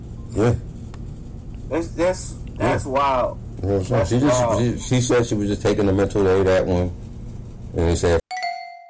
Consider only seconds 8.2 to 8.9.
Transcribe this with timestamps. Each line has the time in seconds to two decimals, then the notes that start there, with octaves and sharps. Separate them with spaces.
8.31 F#5
8.37 B6
8.43 F5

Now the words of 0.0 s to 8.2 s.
Yeah. That's that's that's wild. You know what I'm saying? That's She just wild. she, she said she was just taking a mental day that one, and they said